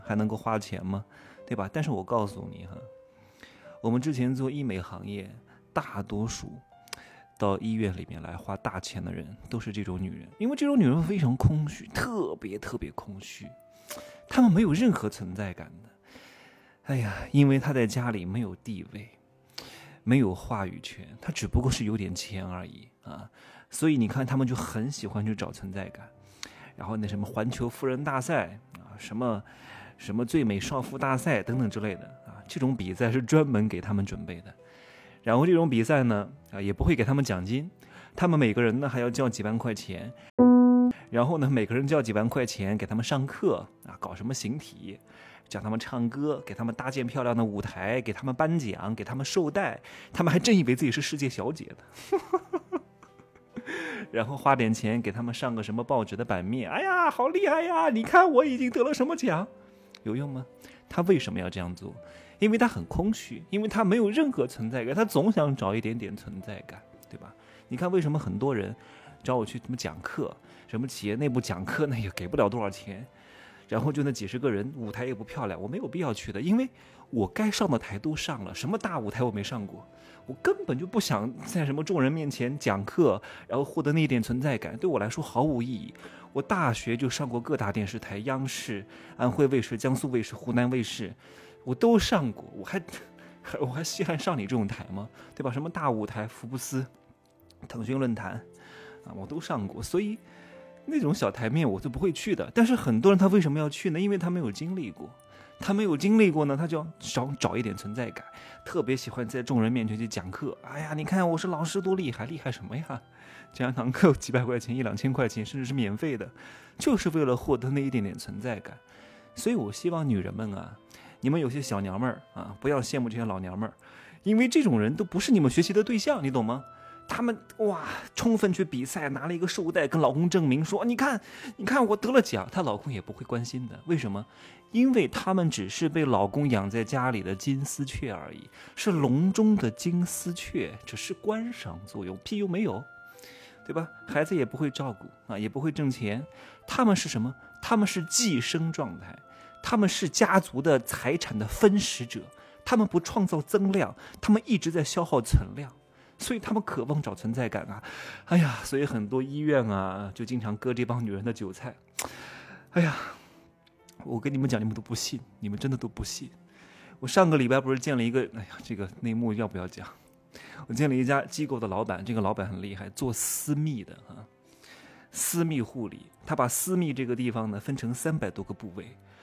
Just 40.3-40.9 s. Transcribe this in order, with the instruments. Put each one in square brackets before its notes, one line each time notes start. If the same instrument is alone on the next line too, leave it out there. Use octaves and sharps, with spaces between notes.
[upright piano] B3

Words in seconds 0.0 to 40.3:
还能够花钱吗？对吧？但是我告诉你哈，我们之前做医美行业，大多数。到医院里面来花大钱的人都是这种女人，因为这种女人非常空虚，特别特别空虚，她们没有任何存在感的。哎呀，因为她在家里没有地位，没有话语权，她只不过是有点钱而已啊。所以你看，他们就很喜欢去找存在感，然后那什么环球妇人大赛啊，什么什么最美少妇大赛等等之类的啊，这种比赛是专门给他们准备的。然后这种比赛呢，啊，也不会给他们奖金，他们每个人呢还要交几万块钱，